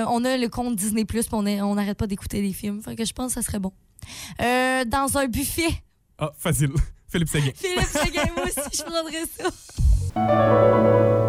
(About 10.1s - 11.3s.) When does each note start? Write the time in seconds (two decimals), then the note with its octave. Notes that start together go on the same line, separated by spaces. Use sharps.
10.16 A2 F#5
10.28 A2 D5
10.39 C#5
10.47 A3 B4
10.62 F#3 C#5
10.73 A2 B4
10.84 C#5
10.92 A2 B4
11.07 A3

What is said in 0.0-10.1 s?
euh, on a le compte Disney Plus, on n'arrête pas d'écouter des films. Fait que je pense que ça serait bon. Euh, dans un buffet. Ah, facile. Philippe Séguin. Philippe Seguin, moi aussi, je prendrais ça.